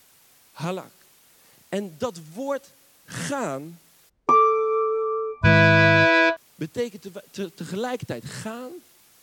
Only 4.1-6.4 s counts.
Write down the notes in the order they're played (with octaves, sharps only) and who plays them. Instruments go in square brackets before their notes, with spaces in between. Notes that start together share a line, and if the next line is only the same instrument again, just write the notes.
[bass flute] A4 [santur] D6
[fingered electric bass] G#2 D#3 G#3 [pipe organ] E4 B4 [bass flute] E5